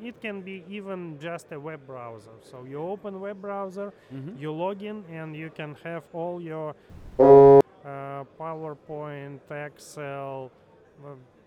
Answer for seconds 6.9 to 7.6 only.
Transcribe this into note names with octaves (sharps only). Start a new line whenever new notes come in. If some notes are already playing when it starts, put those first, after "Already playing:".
C3
C#3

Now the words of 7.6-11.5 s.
uh, PowerPoint, Excel. Uh,